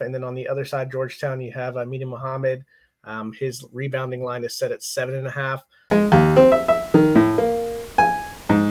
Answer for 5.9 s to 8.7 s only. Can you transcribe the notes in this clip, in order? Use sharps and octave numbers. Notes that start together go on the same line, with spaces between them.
G#3
D#2
C4
E5
E5
D#3
A2
A#3
G#5
G#2